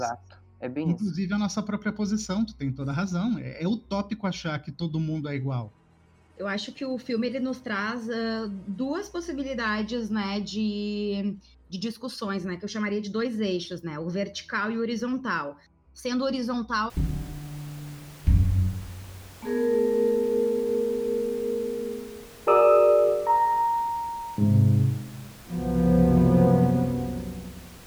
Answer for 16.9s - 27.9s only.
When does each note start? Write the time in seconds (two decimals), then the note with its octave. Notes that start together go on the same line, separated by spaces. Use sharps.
16.97 D3
18.27 F#2
19.42 A3 B3 G#4 A#4
22.47 F#4 G#4 A#4 D5 D#6 E6
23.27 A#5
24.38 G#2 C3
25.51 F#1 C2 C3 F3 F#3 B3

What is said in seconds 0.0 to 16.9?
Exato. É bem Inclusive isso. a nossa própria posição, tu tem toda a razão. É, é utópico achar que todo mundo é igual. Eu acho que o filme ele nos traz uh, duas possibilidades, né, de, de discussões, né, que eu chamaria de dois eixos, né, o vertical e o horizontal. Sendo horizontal